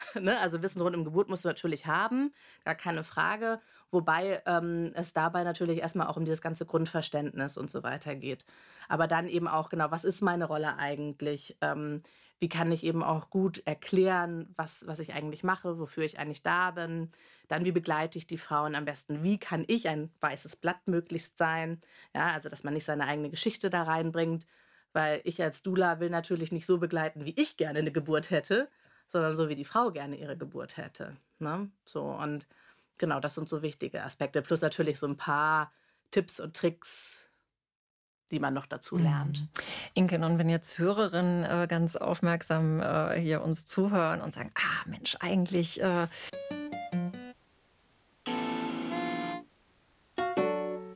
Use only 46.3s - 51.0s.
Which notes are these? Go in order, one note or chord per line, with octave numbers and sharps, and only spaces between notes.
C#5
D4
F5
F3
B3
A1 E3 F3 B3 A4
A#1 F4
F#4 F5
F#3 D4 F#4 A4